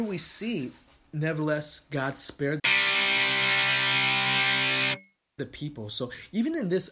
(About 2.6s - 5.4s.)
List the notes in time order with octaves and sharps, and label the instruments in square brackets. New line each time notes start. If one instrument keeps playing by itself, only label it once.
[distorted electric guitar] C3 G3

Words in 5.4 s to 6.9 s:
the people. So even in this,